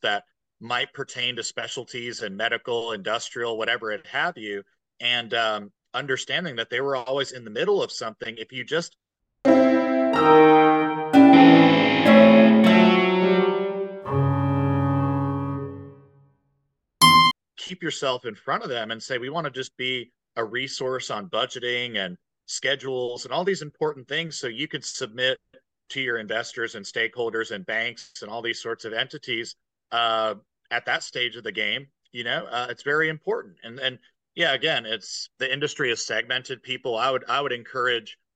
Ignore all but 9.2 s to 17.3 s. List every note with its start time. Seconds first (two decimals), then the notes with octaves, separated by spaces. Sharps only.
9.45 C4 E4
10.13 D#3 G5 A#5 E6
11.13 C#4 D4 E4 G4
11.33 E3 C4 G#4 A5
12.06 A2 E3 C#4 D5 E5
12.64 F3 F#3 E5
13.22 G3
14.06 G2 C#3
17.02 C6